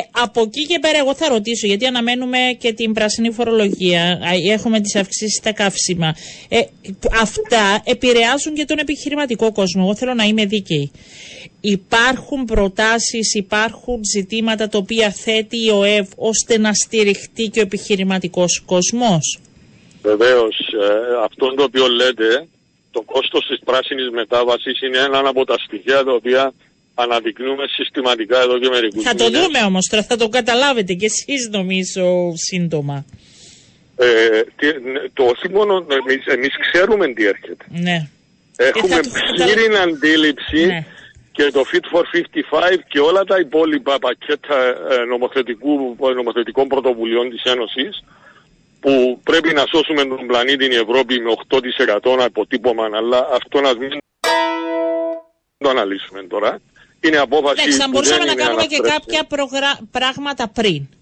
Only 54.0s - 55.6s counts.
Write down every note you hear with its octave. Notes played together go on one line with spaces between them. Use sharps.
E4 B4 A#5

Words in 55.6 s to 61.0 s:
το αναλύσουμε τώρα. Είναι απόφαση Εντάξει, θα που μπορούσαμε δεν να είναι κάνουμε και αναστρέψιμη. κάποια προγρα- πράγματα πριν.